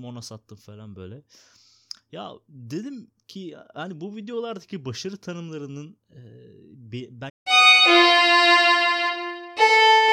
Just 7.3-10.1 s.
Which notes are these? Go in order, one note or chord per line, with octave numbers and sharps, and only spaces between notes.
F#5 D#6
F4
A4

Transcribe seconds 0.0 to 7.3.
ona sattım falan böyle. Ya dedim ki hani bu videolardaki başarı tanımlarının e, ben